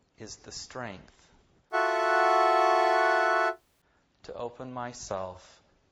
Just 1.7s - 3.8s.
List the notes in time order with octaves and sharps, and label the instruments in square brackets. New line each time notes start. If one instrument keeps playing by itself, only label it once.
[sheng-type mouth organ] F4 F#4 A4 E5 F#5 C#6